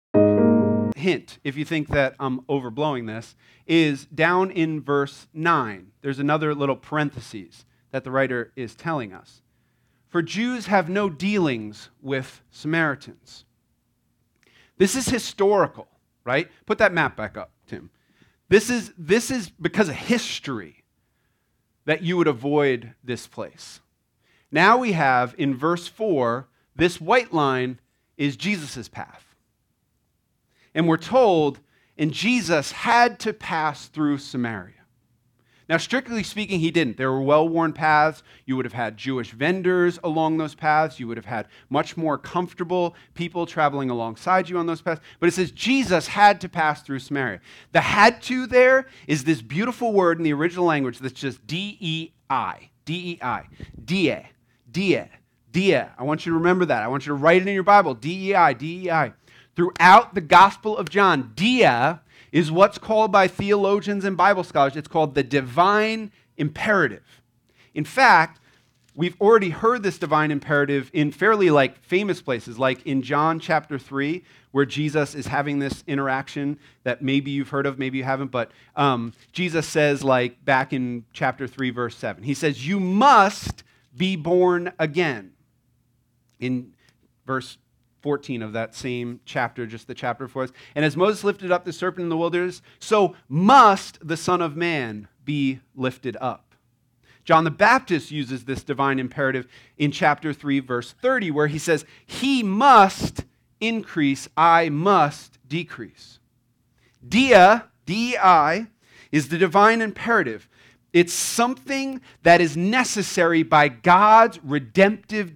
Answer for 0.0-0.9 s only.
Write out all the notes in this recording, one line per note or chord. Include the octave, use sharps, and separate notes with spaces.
G#2 D#5
A#3
G#2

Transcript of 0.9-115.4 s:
hint if you think that I'm overblowing this is down in verse 9. There's another little parenthesis that the writer is telling us. For Jews have no dealings with Samaritans. This is historical, right? Put that map back up, Tim. This is, this is because of history that you would avoid this place. Now we have in verse 4, this white line is Jesus' path. And we're told and Jesus had to pass through Samaria. Now, strictly speaking, he didn't. There were well worn paths. You would have had Jewish vendors along those paths. You would have had much more comfortable people traveling alongside you on those paths. But it says Jesus had to pass through Samaria. The had to there is this beautiful word in the original language that's just D E I. D E I. Die. Die. Die. I want you to remember that. I want you to write it in your Bible. D E I. D E I. Throughout the Gospel of John, dia is what's called by theologians and Bible scholars, it's called the divine imperative. In fact, we've already heard this divine imperative in fairly like famous places, like in John chapter 3, where Jesus is having this interaction that maybe you've heard of, maybe you haven't, but um, Jesus says, like back in chapter 3, verse 7, he says, You must be born again. In verse 14 of that same chapter, just the chapter before us. And as Moses lifted up the serpent in the wilderness, so must the Son of Man be lifted up. John the Baptist uses this divine imperative in chapter 3, verse 30, where he says, He must increase, I must decrease. Dia, D-I, is the divine imperative. It's something that is necessary by God's redemptive